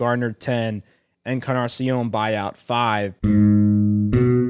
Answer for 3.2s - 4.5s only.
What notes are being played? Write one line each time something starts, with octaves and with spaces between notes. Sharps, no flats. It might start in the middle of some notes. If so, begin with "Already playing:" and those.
G#2
B2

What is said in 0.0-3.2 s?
Gardner, 10. Encarnacion buyout, 5.